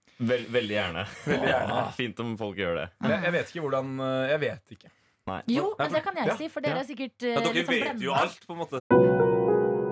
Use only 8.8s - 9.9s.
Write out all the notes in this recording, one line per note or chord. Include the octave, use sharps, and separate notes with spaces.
C#2 B2 F#3 B4
A#4
G#4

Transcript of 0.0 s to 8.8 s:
Vel, veldig gjerne. Veldig gjerne. Ah, Fint om folk gjør det. Jeg, jeg vet ikke hvordan eh, Jeg vet ikke. Nei. Jo, men det kan jeg Ja, si, for dere ja. er sikkert eh, Ja, dere litt sånn vet jo alt, på en måte.